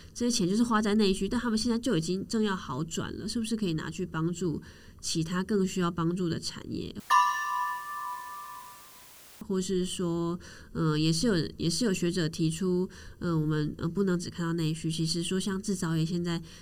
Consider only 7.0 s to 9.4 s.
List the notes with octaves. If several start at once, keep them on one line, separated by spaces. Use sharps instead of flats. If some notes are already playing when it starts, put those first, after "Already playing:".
B5 C6 D6 A6